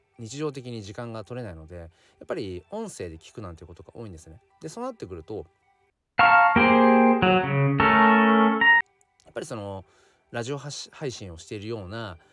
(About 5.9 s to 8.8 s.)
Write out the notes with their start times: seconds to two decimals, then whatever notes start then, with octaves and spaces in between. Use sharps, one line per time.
6.19 F5 A5 A#5 C#6 F6
6.56 A#3 G4 G#4 C5
7.22 F#3
7.43 C#3
7.80 A3 C#4 A4 A#4
8.61 A#5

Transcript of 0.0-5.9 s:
日常的に時間が取れないのでやっぱり音声で聞くなんていうことが多いんですね。でそうなってくると